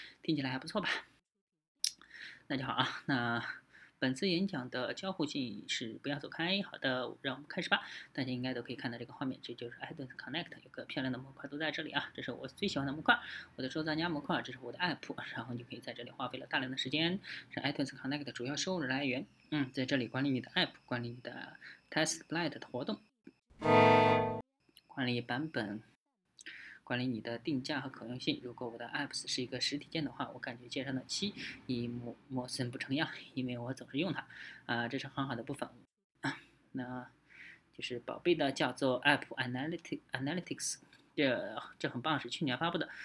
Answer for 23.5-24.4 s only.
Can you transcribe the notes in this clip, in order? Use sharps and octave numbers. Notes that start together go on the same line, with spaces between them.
A2 D#3 A3 B3